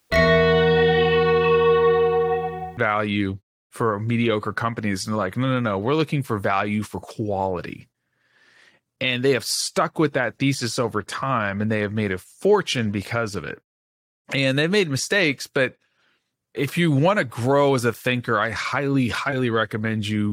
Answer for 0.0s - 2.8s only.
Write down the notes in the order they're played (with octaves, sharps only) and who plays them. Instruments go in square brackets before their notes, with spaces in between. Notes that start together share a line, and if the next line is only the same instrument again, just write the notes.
[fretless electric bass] E2 [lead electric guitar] F#4 [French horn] A#4 [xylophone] E5 A#6 C#7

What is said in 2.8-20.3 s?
value for mediocre companies. And they're like no no no. We're looking for value for quality. And they have stuck with that thesis over time and they have made a fortune because of it. And they've made mistakes but if you want to grow as a thinker, I highly, highly recommend you